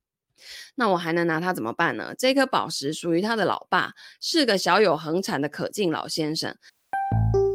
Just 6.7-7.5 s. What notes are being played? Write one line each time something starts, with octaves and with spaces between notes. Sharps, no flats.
G5
A1
G4